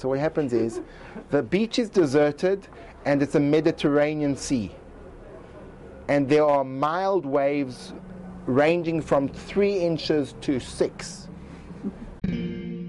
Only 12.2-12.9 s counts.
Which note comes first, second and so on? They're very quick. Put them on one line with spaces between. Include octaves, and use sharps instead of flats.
F#3 F3 A#3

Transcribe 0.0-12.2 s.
So what happens is the beach is deserted and it's a Mediterranean sea and there are mild waves ranging from three inches to six.